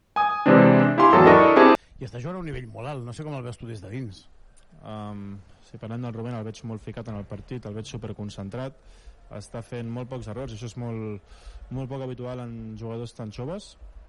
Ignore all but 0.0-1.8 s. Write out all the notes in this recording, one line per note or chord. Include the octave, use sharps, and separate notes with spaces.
G#5 D#6
C3 E3 G#3 C4 D4
E4 G4 F5 G#5 C6
G#1 E2 F#3 A4 A5
D4 E4 A4 A#4 D#5 C#6
C4 E4 G4 G#4 A5